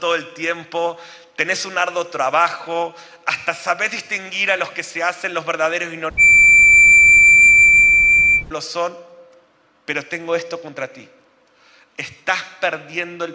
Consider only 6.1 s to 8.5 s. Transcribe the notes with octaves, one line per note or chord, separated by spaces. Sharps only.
D7